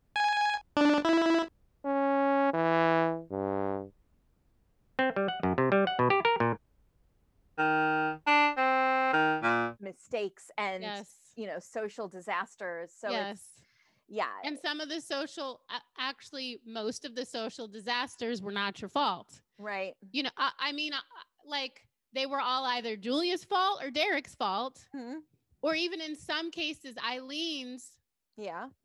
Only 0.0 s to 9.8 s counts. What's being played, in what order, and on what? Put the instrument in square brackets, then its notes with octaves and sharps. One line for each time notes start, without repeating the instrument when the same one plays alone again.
[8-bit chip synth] G#5
D4
E4
[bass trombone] C#4
E3
G2
[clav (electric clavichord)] C4
G3
F#5
F#2
C3
G3
F#5
B2
G4
A#4
A#2
[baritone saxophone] D#3
D4
C4
D#3
A#2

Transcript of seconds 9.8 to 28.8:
mistakes and Yes. you know social disasters so yes. it's yeah And some of the social, actually, most of the social disasters were not your fault. right You know, I, I mean, I- like they were all either Julia's fault or Derek's fault, Hmm. or even in some cases, Eileen's, yeah